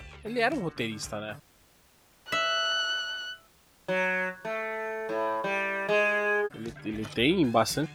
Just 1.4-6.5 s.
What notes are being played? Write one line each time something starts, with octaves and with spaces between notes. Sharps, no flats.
E5 F#6
F#3
A3
A2
G3
G#3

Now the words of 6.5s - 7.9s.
Ele, ele tem bastante.